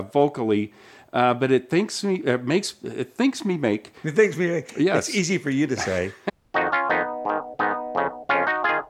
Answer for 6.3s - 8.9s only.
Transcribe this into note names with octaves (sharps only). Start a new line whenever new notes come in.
F2 D#3 D#4 F#4
C#4 F4
F2 D#3 B3 D#4
G#2 D#3
G#2 D#3 B3 D#4
F2 C#3
F2 C#3 C#4 F4
D#4 F#4
D#3 F4 G#4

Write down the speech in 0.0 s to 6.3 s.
vocally, uh, but it thinks me it makes it thinks me make. The things we Yes. it's easy for you to say.